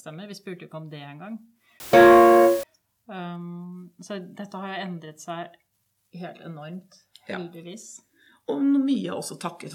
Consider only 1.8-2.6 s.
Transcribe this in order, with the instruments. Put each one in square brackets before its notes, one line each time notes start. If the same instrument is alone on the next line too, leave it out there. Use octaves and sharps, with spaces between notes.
[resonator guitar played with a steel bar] A#3 [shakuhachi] F4 [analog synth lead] C#5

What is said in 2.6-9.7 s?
Um, så dette har jo endret seg helt enormt, heldigvis. Ja. Og mye også takket